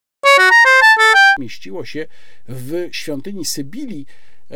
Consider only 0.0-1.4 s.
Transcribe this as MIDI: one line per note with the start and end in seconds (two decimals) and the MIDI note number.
0.25 0.38 73
0.38 0.49 66
0.51 0.62 82
0.65 0.79 72
0.82 0.93 81
0.99 1.13 69
1.14 1.31 79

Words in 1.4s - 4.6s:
mieściło się w świątyni Sybilii,